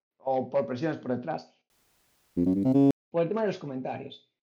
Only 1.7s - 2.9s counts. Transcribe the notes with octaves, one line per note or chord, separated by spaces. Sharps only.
F2
F#2
G2
C3
C#3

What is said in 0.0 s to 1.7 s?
o por presiones por detrás,